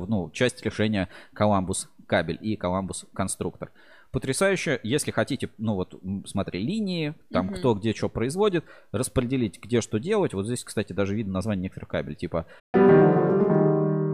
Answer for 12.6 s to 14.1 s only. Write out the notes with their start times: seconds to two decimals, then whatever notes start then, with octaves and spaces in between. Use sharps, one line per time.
12.74 G3 B3
12.88 D#3 G3
13.01 D3 F3
13.16 D3 F3
13.29 G3
13.40 G#3
13.49 D#3 G3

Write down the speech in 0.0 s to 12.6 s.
ну, часть решения Columbus кабель и Columbus конструктор. Потрясающе, если хотите, ну вот, смотри, линии, там mm-hmm. кто где что производит, распределить, где что делать. Вот здесь, кстати, даже видно название некоторых кабелей, типа